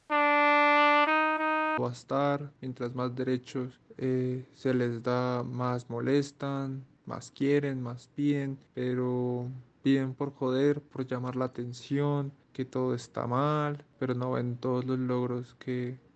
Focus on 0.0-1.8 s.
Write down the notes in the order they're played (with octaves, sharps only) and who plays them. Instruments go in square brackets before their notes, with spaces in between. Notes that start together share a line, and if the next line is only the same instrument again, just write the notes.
[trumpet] D4
D#4
D#4